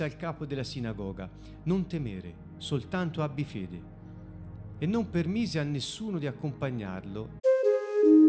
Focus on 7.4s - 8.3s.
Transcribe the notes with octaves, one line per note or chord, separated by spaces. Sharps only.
C5
G#4
D#4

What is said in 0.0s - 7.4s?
al capo della sinagoga, Non temere, soltanto abbi fede. E non permise a nessuno di accompagnarlo,